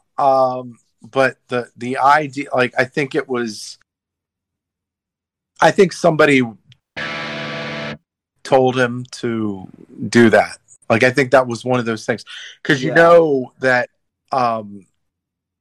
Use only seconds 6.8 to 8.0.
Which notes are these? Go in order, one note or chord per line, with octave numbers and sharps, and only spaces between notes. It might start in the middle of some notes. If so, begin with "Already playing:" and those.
D2 E3